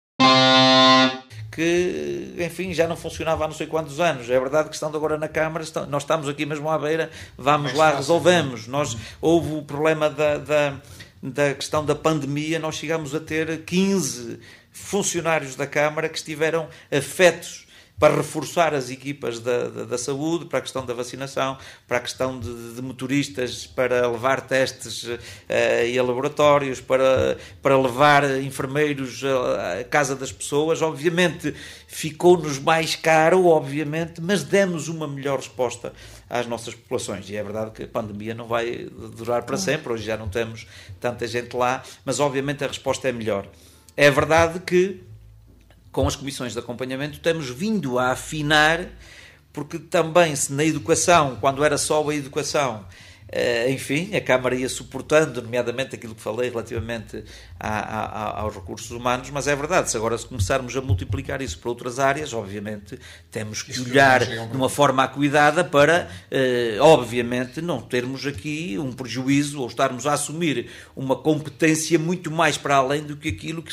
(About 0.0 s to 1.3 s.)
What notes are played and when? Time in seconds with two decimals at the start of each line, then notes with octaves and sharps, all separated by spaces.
0.20 C4 G4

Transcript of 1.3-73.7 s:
que, enfim, já não funcionava há não sei quantos anos. É verdade que estando agora na Câmara, estão, nós estamos aqui mesmo à beira, vamos lá, resolvemos. Nós, houve o problema da, da da questão da pandemia, nós chegamos a ter 15 funcionários da Câmara que estiveram afetos para reforçar as equipas da, da, da, saúde, para a questão da vacinação, para a questão de, de motoristas, para levar testes uh, e a laboratórios, para, para levar enfermeiros à casa das pessoas. Obviamente ficou-nos mais caro, obviamente, mas demos uma melhor resposta às nossas populações. E é verdade que a pandemia não vai durar para sempre, hoje já não temos tanta gente lá, mas obviamente a resposta é melhor. É verdade que com as comissões de acompanhamento, temos vindo a afinar, porque também se na educação, quando era só a educação, eh, enfim, a Câmara ia suportando, nomeadamente aquilo que falei relativamente a, a, aos recursos humanos, mas é verdade, se agora se começarmos a multiplicar isso para outras áreas, obviamente temos que isso olhar de uma forma acuidada para, eh, obviamente, não termos aqui um prejuízo ou estarmos a assumir uma competência muito mais para além do que aquilo que